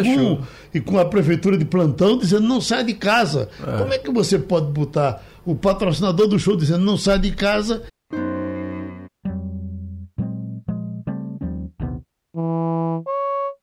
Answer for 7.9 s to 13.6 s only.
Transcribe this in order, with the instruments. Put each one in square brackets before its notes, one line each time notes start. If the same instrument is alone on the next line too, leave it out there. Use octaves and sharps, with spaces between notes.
[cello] F#2 [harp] B3 C5 [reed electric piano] D#4
[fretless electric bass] F2 F#3 G3
A#2 F#3 G#3 C4
A#2 F3 G#3
C#3 G3 A3 C4
D#2 F3 G3 C#4
A#1 D#2 C3 B3
[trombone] E3
C#5